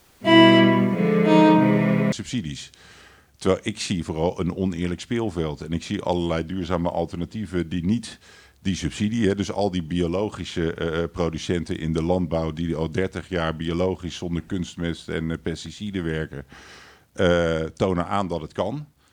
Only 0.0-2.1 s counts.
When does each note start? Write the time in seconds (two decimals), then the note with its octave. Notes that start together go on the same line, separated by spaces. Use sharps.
0.24 B2 G3 E4
0.92 D3 F3 G#3
1.26 D#4
1.59 C3 E3 G#3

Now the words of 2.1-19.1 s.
subsidies. Terwijl ik zie vooral een oneerlijk speelveld en ik zie allerlei duurzame alternatieven die niet die subsidie, hè, dus al die biologische eh, producenten in de landbouw die al 30 jaar biologisch zonder kunstmest en eh, pesticiden werken, eh, tonen aan dat het kan.